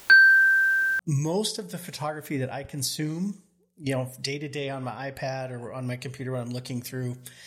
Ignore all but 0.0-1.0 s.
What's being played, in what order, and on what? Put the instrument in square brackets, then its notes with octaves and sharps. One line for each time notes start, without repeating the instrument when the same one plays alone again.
[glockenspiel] G6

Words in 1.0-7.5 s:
Most of the photography that I consume, you know, day to day on my iPad or on my computer when I'm looking through